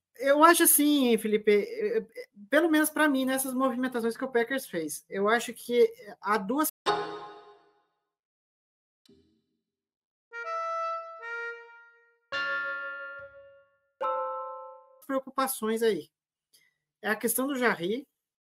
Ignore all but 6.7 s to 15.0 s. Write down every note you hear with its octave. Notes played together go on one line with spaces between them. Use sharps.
D4 F4 G#4 A#4 F#5
A#4
E5
A#4
C#5 F6 A6
C5 C#5 A5 C6 E6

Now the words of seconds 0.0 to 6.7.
eu acho assim, Felipe, é, é, pelo menos para mim, nessas movimentações que o Packers fez, eu acho que há duas